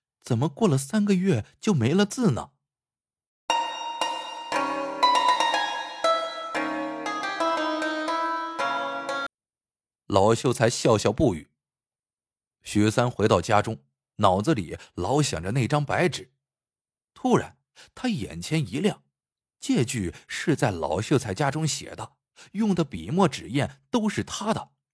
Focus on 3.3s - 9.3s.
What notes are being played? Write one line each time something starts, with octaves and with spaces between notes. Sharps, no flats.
A#5
A#5
D#3 G3 C#4
B5
A#5
A#5
A#5
G#5
E5
D#3 A#3 C#4
G#4
G4
E4
D#4
D#4
E4
C#3 E3 A#3 C#4
C#4